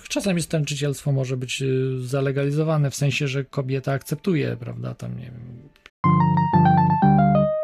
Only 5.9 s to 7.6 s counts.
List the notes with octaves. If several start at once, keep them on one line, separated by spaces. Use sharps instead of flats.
G2 D3 F3 C6
A#5
A#5
G2 D3 F3 A5
G5
A5
A5
D2 D3 G3 G5
F5
D#5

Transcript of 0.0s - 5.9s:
Czasami stręczycielstwo może być e, zalegalizowane w sensie, że kobieta akceptuje, prawda, tam nie wiem,